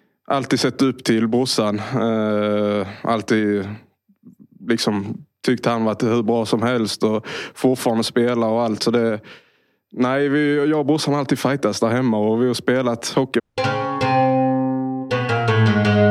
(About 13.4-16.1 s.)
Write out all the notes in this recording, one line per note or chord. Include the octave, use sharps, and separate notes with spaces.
C4
C#3 C#4
C3 C4
B2 B3
A#2 A#3
A2 A3
G#2 G#3
G#2 G#3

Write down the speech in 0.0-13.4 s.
alltid sett upp till brorsan. Uh, alltid liksom tyckte han var hur bra som helst och fortfarande spelar och allt. Så det, nej, vi, jag och brorsan har alltid fightats där hemma och vi har spelat hockey